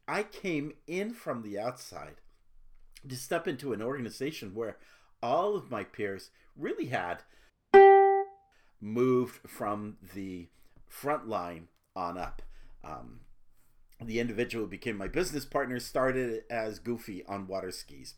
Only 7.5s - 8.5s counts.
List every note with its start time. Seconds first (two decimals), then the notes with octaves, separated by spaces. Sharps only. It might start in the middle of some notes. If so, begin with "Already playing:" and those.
7.74 G4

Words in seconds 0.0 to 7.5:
I came in from the outside to step into an organization where all of my peers really had